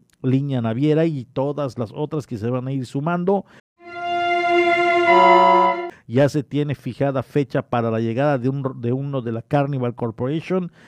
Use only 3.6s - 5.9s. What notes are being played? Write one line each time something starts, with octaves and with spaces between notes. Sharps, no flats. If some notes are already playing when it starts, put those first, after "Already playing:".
F4 F5
F#3 B5